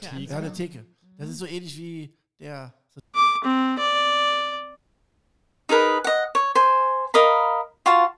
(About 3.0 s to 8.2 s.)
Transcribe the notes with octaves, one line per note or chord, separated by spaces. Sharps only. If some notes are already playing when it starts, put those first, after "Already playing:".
D6
C4
D5
D#4 G#4 A#4 B4
D#5 F#5
C#5
C5 G#5
A#4 D#5 F5 B5
F4 F#4 F5 A5